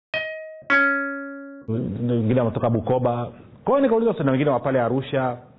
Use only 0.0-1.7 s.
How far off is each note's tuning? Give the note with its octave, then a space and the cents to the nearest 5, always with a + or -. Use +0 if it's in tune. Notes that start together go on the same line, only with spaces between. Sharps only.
D#5 +20
C#4 +5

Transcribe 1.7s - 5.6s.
wengine wametoka bukoba. Kwao nikauliza na wengine wa pale arusha